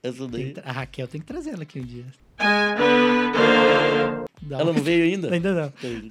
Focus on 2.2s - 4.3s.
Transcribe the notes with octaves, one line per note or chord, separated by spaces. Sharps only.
G#3 G#5
D3 B3 B4
D3 D#3 F3 A#3 C5 F5